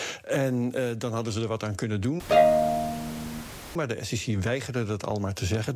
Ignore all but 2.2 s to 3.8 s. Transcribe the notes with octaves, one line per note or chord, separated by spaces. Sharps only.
D#2 D#5 F5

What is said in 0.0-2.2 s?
En uh, dan hadden ze er wat aan kunnen doen.